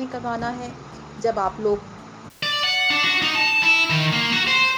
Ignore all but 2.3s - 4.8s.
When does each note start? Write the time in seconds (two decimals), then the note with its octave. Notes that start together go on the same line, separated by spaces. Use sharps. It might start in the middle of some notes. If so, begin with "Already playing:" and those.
2.43 D5
2.64 F#5
2.91 D4
3.04 F#4
3.22 D#4
3.35 A5
3.63 E4
3.90 D#3
4.13 A#3
4.33 F#4
4.47 C5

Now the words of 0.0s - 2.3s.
में करवाना है। जब आप लोग